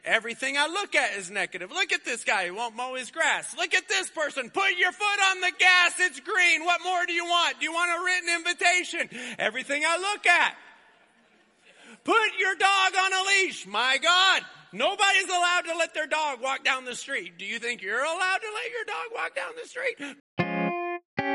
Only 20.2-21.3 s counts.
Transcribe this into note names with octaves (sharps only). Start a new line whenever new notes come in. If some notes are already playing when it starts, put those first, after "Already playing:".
F3 G#3 C#4 F4
C#4 G4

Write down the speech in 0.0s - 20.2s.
Everything I look at is negative. Look at this guy who won't mow his grass. Look at this person. Put your foot on the gas. It's green. What more do you want? Do you want a written invitation? Everything I look at. Put your dog on a leash. My God. Nobody's allowed to let their dog walk down the street. Do you think you're allowed to let your dog walk down the street?